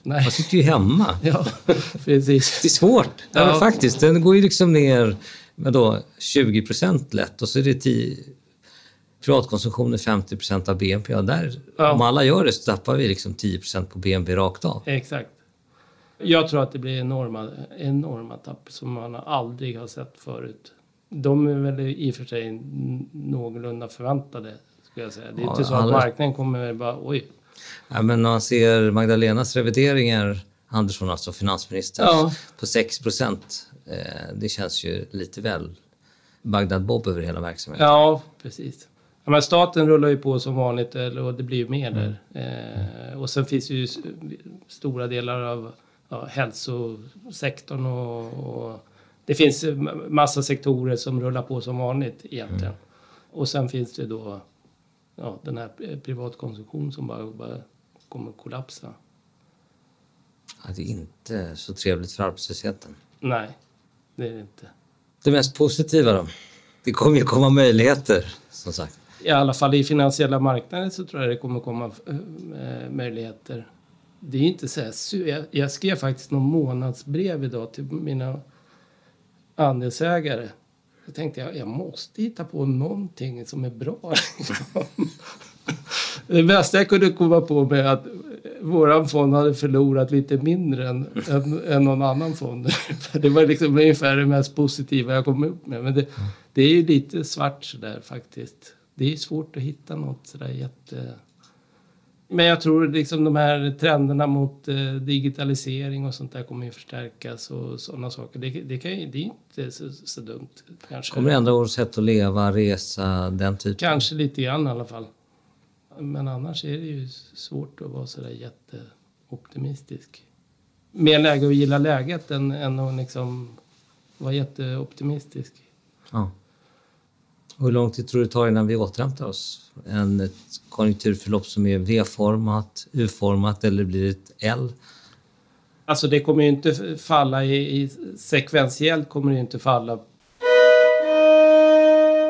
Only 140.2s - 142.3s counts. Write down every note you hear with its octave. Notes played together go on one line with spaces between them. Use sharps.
B4 D#5
D#4 D#5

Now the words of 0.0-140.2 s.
Nej. Man sitter ju hemma. ja, precis. Det är svårt. Ja, ja. faktiskt. Den går ju liksom ner med då 20 procent lätt och så är det 10... Privatkonsumtion är 50 procent av BNP. Ja, där, ja. Om alla gör det så tappar vi liksom 10 procent på BNP rakt av. Exakt. Jag tror att det blir enorma, enorma tapp som man aldrig har sett förut. De är väl i och för sig någorlunda förväntade skulle jag säga. Det är ja, inte så att marknaden kommer bara oj. Ja, men när man ser Magdalenas revideringar, Andersson alltså finansminister, ja. på 6 procent. Eh, det känns ju lite väl Bagdad-Bob över hela verksamheten. Ja, precis. Men staten rullar ju på som vanligt och det blir ju mer där. Eh, och sen finns ju stora delar av ja, hälsosektorn och, och, det finns massa sektorer som rullar på som vanligt egentligen. Mm. Och sen finns det då ja, den här privatkonsumtion som bara, bara kommer kollapsa. Ja, det är inte så trevligt för arbetslösheten. Nej, det är det inte. Det mest positiva då? Det kommer ju komma möjligheter, som sagt. I alla fall i finansiella marknader så tror jag det kommer komma eh, möjligheter. Det är inte så här, jag skrev faktiskt någon månadsbrev idag till mina andelsägare Jag tänkte jag, jag måste hitta på någonting som är bra. Liksom. det bästa jag kunde komma på med att våran fond hade förlorat lite mindre än, än, än någon annan fond. det var liksom ungefär det mest positiva jag kom upp med. Men det, det är ju lite svart sådär faktiskt. Det är svårt att hitta något sådär jätte men jag tror liksom de här trenderna mot eh, digitalisering och sånt där kommer ju förstärkas och sådana saker. Det, det, kan, det är inte så, så, dumt. Kanske. Kommer ändra vårt sätt att leva, resa, den typen? Kanske lite grann i alla fall. Men annars är det ju svårt att vara sådär jätteoptimistisk. Mer läge att gilla läget än, än att liksom vara jätteoptimistisk. Ja. Hur lång tid tror du det tar innan vi återhämtar oss? En, ett konjunkturförlopp som är V-format, U-format eller blir det ett L? Alltså det kommer ju inte falla i, i sekventiellt kommer det inte falla